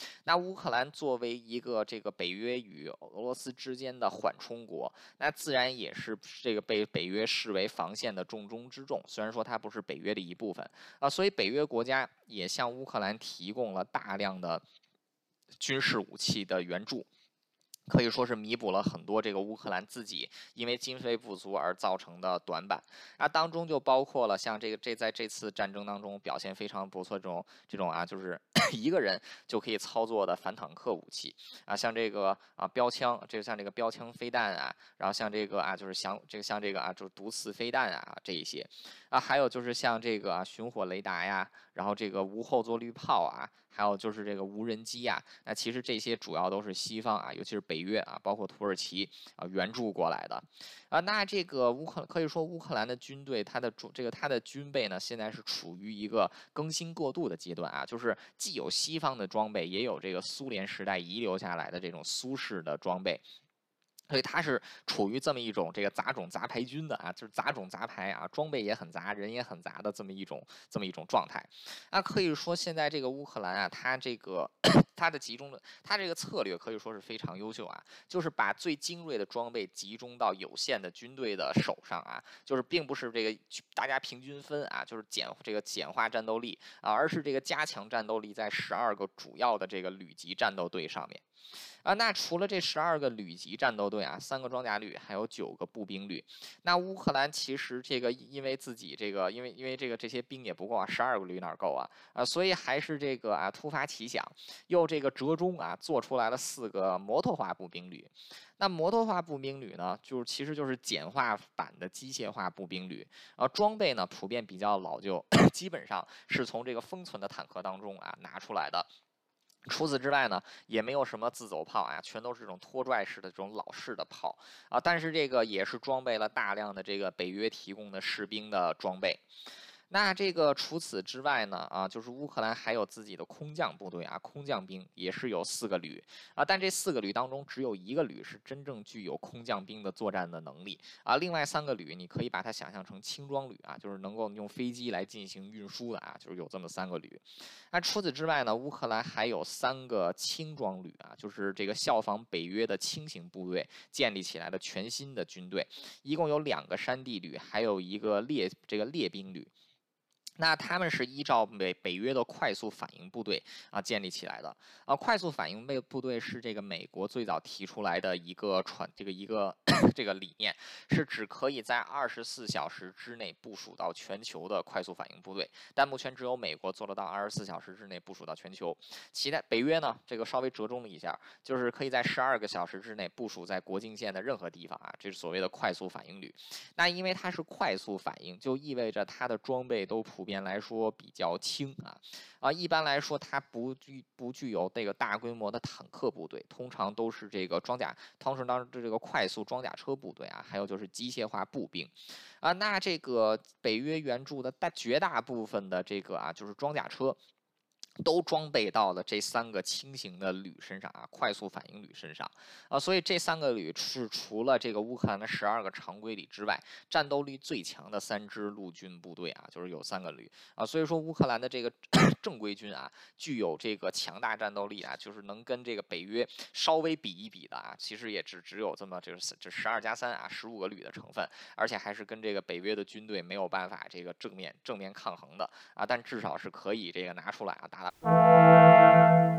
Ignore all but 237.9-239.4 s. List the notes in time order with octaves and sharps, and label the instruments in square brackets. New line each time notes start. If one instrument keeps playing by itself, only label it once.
[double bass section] E3 [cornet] A3 [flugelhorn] F5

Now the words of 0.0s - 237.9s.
那乌克兰作为一个这个北约与俄罗斯之间的缓冲国，那自然也是这个被北约视为防线的重中之重。虽然说它不是北约的一部分啊，所以北约国家也向乌克兰提供了大量的军事武器的援助。可以说是弥补了很多这个乌克兰自己因为经费不足而造成的短板。啊，当中就包括了像这个这在这次战争当中表现非常不错这种这种啊，就是一个人就可以操作的反坦克武器。啊，像这个啊标枪，这个像这个标枪飞弹啊，然后像这个啊就是像这个像这个啊就是毒刺飞弹啊这一些。啊，还有就是像这个啊巡火雷达呀，然后这个无后坐力炮啊，还有就是这个无人机呀，那其实这些主要都是西方啊，尤其是北。约啊，包括土耳其啊援助过来的啊，那这个乌克可以说乌克兰的军队，它的主这个它的军备呢，现在是处于一个更新过渡的阶段啊，就是既有西方的装备，也有这个苏联时代遗留下来的这种苏式的装备。所以他是处于这么一种这个杂种杂牌军的啊，就是杂种杂牌啊，装备也很杂，人也很杂的这么一种这么一种状态。那可以说现在这个乌克兰啊，它这个它的集中的，它这个策略可以说是非常优秀啊，就是把最精锐的装备集中到有限的军队的手上啊，就是并不是这个大家平均分啊，就是简这个简化战斗力啊，而是这个加强战斗力在十二个主要的这个旅级战斗队上面。啊，那除了这十二个旅级战斗队啊，三个装甲旅，还有九个步兵旅。那乌克兰其实这个因为自己这个，因为因为这个这些兵也不够啊，十二个旅哪够啊？啊，所以还是这个啊突发奇想，又这个折中啊，做出来了四个摩托化步兵旅。那摩托化步兵旅呢，就是其实就是简化版的机械化步兵旅。啊，装备呢普遍比较老旧，基本上是从这个封存的坦克当中啊拿出来的。除此之外呢，也没有什么自走炮啊，全都是这种拖拽式的这种老式的炮啊。但是这个也是装备了大量的这个北约提供的士兵的装备。那这个除此之外呢？啊，就是乌克兰还有自己的空降部队啊，空降兵也是有四个旅啊，但这四个旅当中只有一个旅是真正具有空降兵的作战的能力啊，另外三个旅你可以把它想象成轻装旅啊，就是能够用飞机来进行运输的啊，就是有这么三个旅。那除此之外呢，乌克兰还有三个轻装旅啊，就是这个效仿北约的轻型部队建立起来的全新的军队，一共有两个山地旅，还有一个列这个列兵旅。那他们是依照美北约的快速反应部队啊建立起来的啊，快速反应部部队是这个美国最早提出来的一个传这个一个这个理念，是只可以在二十四小时之内部署到全球的快速反应部队，但目前只有美国做得到二十四小时之内部署到全球，其他北约呢这个稍微折中了一下，就是可以在十二个小时之内部署在国境线的任何地方啊，这是所谓的快速反应旅。那因为它是快速反应，就意味着它的装备都普。边来说比较轻啊啊，一般来说它不具不具有这个大规模的坦克部队，通常都是这个装甲，通常当时这个快速装甲车部队啊，还有就是机械化步兵啊。那这个北约援助的大绝大部分的这个啊，就是装甲车。都装备到了这三个轻型的旅身上啊，快速反应旅身上。啊，所以这三个旅是除了这个乌克兰的十二个常规旅之外，战斗力最强的三支陆军部队啊，就是有三个旅。啊，所以说乌克兰的这个正规军啊，具有这个强大战斗力啊，就是能跟这个北约稍微比一比的啊，其实也只只有这么就是这十二加三啊，十五个旅的成分，而且还是跟这个北约的军队没有办法这个正面正面抗衡的啊，但至少是可以这个拿出来啊打打。